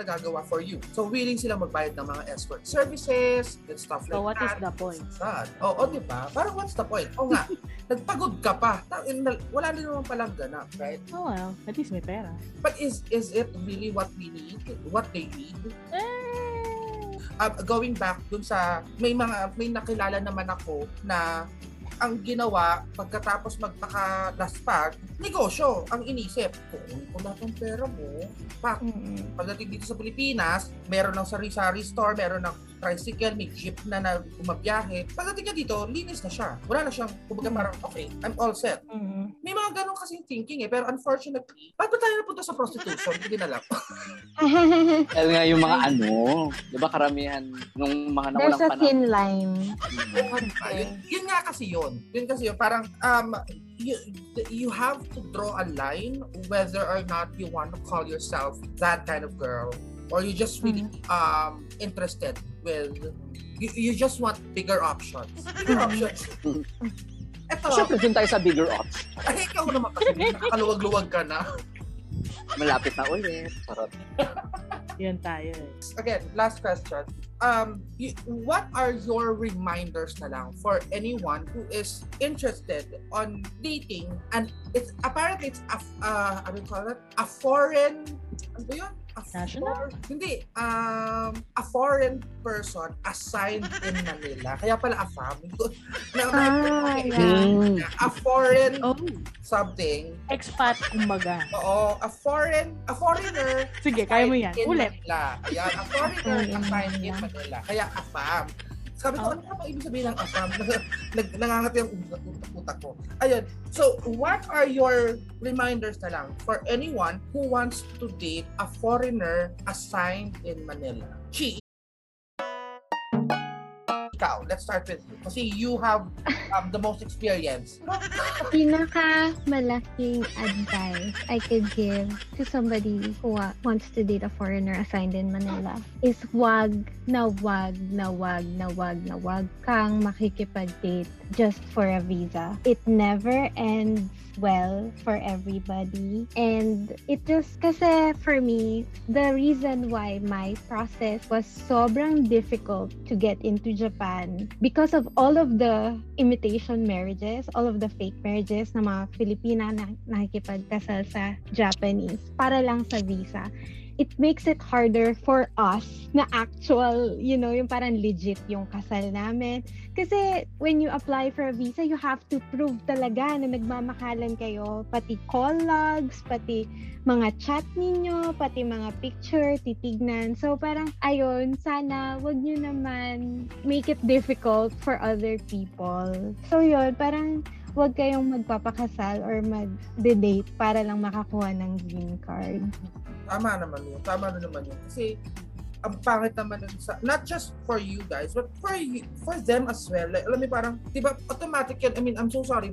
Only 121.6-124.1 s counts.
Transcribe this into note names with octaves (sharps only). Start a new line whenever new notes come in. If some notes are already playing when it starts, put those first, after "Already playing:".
B3 C#5 E5
A#5
D3 G#3 A#3
G#4 F#5 G#5
A#3 G#5 E6